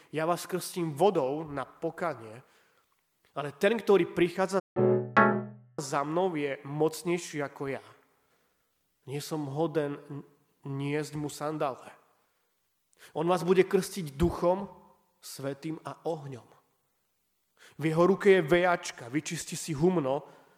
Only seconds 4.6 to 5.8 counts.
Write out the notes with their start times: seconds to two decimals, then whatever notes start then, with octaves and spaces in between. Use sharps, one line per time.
4.76 B2 G#3 C#4 F#4 A4
5.17 B2 G#3 A3 C#4